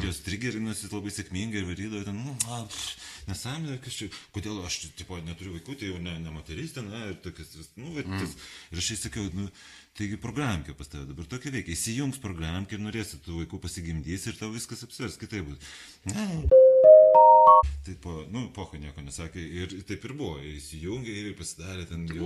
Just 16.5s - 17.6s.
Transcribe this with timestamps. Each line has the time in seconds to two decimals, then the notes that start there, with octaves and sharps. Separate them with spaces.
16.51 C5
16.84 D#5
17.15 A#5
17.47 C#6